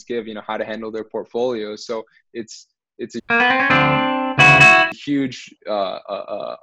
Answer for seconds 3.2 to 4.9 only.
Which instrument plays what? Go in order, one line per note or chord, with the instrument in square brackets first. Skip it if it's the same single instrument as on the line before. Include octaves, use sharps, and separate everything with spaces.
[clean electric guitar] A#3
B3
C4
C#4
D2 D3 F3 C4 D4
D2 C#3 E3 E4 F#4
E4 F#4